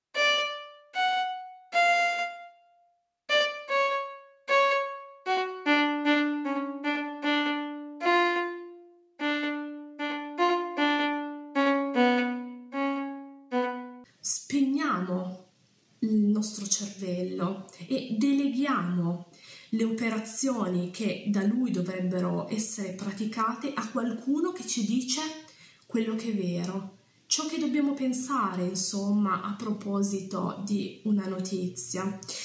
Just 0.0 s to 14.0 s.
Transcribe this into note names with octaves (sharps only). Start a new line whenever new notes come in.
D5
F#5
F5
D5
C#5
C#5
F#4
D4
D4
C#4
D4
D4
F4
D4
D4
F4
D4
C#4
B3
C#4
B3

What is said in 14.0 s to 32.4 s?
spegniamo il nostro cervello e deleghiamo le operazioni che da lui dovrebbero essere praticate a qualcuno che ci dice quello che è vero, ciò che dobbiamo pensare, insomma, a proposito di una notizia.